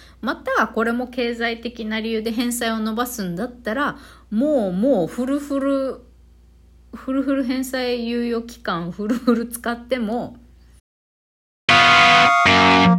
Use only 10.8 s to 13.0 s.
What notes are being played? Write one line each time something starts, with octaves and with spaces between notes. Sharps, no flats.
B3 F4 F5 C#6 D#6
F#2 A#3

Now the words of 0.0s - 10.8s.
またこれも経済的な理由で返済を伸ばすんだったら、もうもうフルフル、フルフル返済猶予期間フルフル使っても、